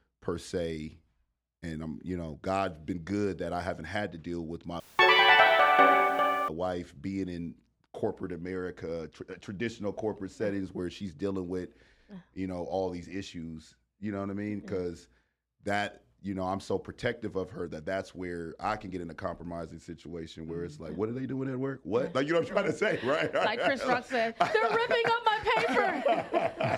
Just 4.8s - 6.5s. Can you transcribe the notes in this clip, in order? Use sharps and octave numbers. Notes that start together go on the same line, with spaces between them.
F#4 A4 C#5 A5 C#6
B5 D6
G5 B5
F#5 A5
E5 G5
D5 F#5
C#4 G4 B4 D5 F#5
D5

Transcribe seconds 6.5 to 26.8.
wife being in corporate America, tr- uh, traditional corporate settings where she's dealing with you know all these issues. You know what I mean? Because that you know I'm so protective of her that that's where I can get in a compromising situation where it's mm-hmm. like, what are they doing at work? What like you know what I'm trying to say, right? Like Chris Rock said, they're ripping up my paper.